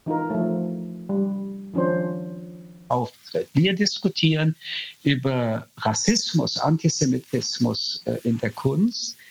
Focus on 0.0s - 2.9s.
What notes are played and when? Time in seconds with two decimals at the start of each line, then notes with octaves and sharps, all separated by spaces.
0.06 E3 D#4 F4 A#4
0.30 F3 A3
1.09 G3
1.74 D#3 F3 C#4 D4 C5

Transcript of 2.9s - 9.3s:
auftritt. Wir diskutieren über Rassismus, Antisemitismus äh, in der Kunst.